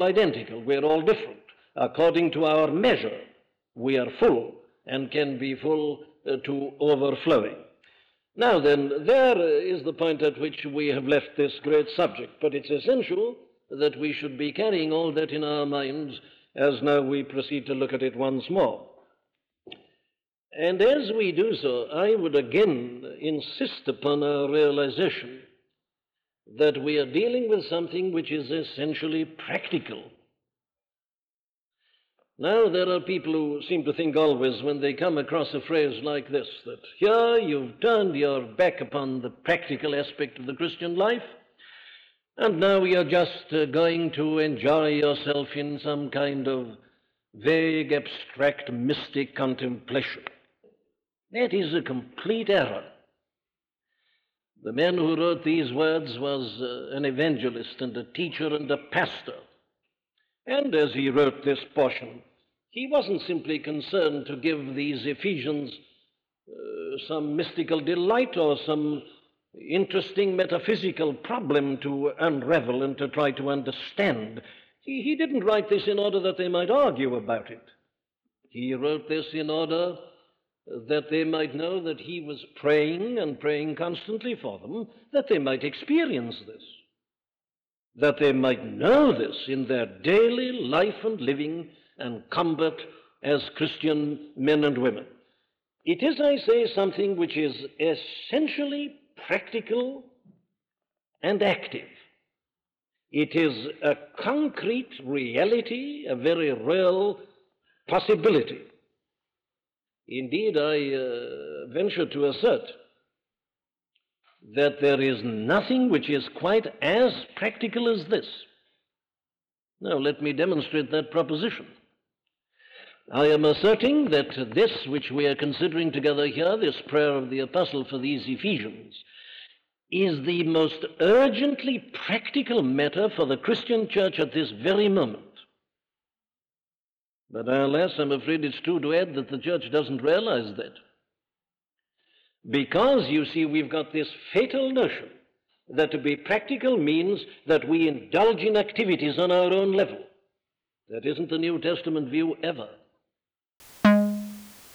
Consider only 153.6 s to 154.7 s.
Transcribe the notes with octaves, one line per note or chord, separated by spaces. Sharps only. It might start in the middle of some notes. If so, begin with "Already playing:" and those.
G#3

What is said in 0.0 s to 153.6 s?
identical. We're all different. According to our measure, we are full and can be full Uh, to overflowing. Now then, there is the point at which we have left this great subject, but it's essential that we should be carrying all that in our minds as now we proceed to look at it once more. And as we do so, I would again insist upon our realization that we are dealing with something which is essentially practical. Now, there are people who seem to think always when they come across a phrase like this that here you've turned your back upon the practical aspect of the Christian life, and now you're just uh, going to enjoy yourself in some kind of vague, abstract, mystic contemplation. That is a complete error. The man who wrote these words was uh, an evangelist and a teacher and a pastor. And as he wrote this portion, he wasn't simply concerned to give these Ephesians uh, some mystical delight or some interesting metaphysical problem to unravel and to try to understand. He, he didn't write this in order that they might argue about it. He wrote this in order that they might know that he was praying and praying constantly for them, that they might experience this, that they might know this in their daily life and living and combat as Christian men and women. It is, I say, something which is essentially practical and active. It is a concrete reality, a very real possibility. Indeed, I uh, venture to assert that there is nothing which is quite as practical as this. Now, let me demonstrate that proposition. I am asserting that this which we are considering together here, this prayer of the Apostle for these Ephesians, is the most urgently practical matter for the Christian church at this very moment. But alas, I'm afraid it's true to add that the church doesn't realize that. Because, you see, we've got this fatal notion that to be practical means that we indulge in activities on our own level. That isn't the New Testament view ever.